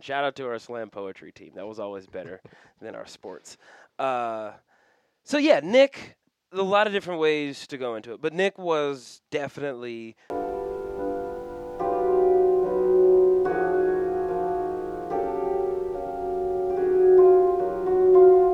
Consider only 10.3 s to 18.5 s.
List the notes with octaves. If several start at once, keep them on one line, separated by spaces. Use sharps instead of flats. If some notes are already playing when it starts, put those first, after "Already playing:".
Already playing: G3 B3 D4 F4 G4 A4
G3 B3 D4 F4
F#3 B3 D#4 F4 G4
F#3 B3 D#4
F3 A#3 D#4 F#4 G#4
F3 A#3 D#4
F#3 A#3 C#4 G4 A4
F#3 A#3 C#4
G4
F#3 A#3 D#4 F#4 G#4
F4 G4
F#3 A#3 D#4 F#4
F#4
F4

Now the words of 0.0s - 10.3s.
Shout out to our slam poetry team. That was always better than our sports. Uh, so yeah, Nick. A lot of different ways to go into it, but Nick was definitely